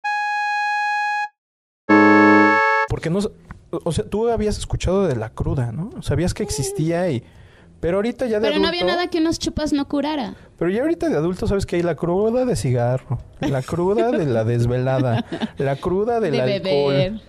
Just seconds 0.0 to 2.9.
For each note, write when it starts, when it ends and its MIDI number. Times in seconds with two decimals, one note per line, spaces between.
0.05 1.24 80
1.89 2.51 44
1.89 2.84 69
1.89 2.84 73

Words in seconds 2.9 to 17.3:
porque no o sea, tú habías escuchado de la cruda, ¿no? Sabías que existía y pero ahorita ya de Pero adulto, no había nada que unos chupas no curara. Pero ya ahorita de adulto sabes que hay la cruda de cigarro, la cruda de la desvelada, la cruda del De alcohol, beber.